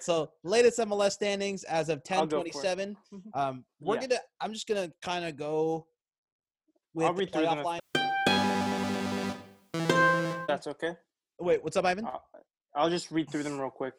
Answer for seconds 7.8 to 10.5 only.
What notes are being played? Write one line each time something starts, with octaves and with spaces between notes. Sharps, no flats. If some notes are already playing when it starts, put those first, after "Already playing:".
G5
G2 G3 B3 G#5
E3
C5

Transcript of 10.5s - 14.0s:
if that's okay. Wait, what's up, Ivan? Uh, I'll just read through them real quick.